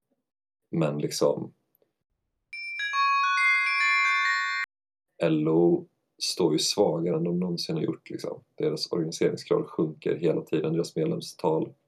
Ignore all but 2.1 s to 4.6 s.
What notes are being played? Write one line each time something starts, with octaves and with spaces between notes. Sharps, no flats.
D7
G#6
C#6
F#6
C7
D7
A6
G6
A#6